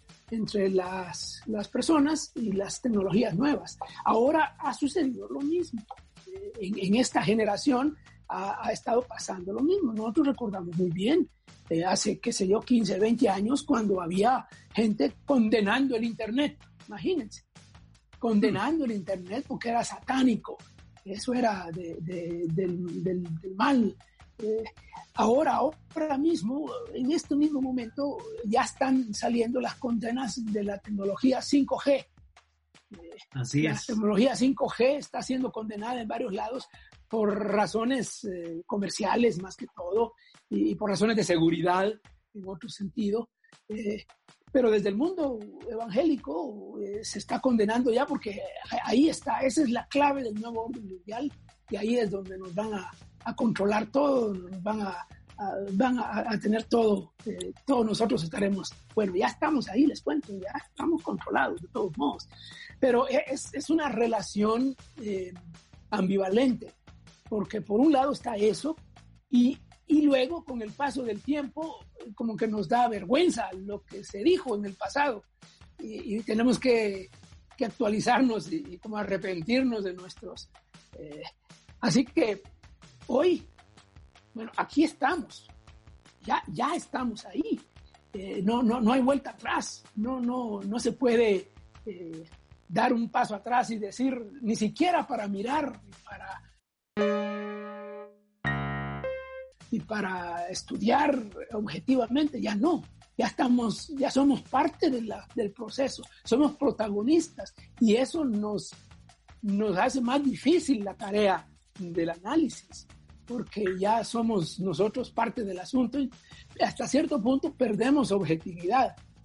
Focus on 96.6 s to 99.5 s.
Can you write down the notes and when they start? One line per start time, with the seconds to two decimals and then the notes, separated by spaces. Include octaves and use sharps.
96.97 G#3 G#4 D5
98.44 C#2 A#6
99.04 C5